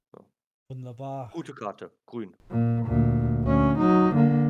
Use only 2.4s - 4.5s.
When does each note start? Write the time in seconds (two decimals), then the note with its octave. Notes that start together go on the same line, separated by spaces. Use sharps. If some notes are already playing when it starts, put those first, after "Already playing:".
2.51 A#2
2.86 D2 A#2
3.44 D2 C#4
3.79 F#3 D#4
4.14 D3 A#3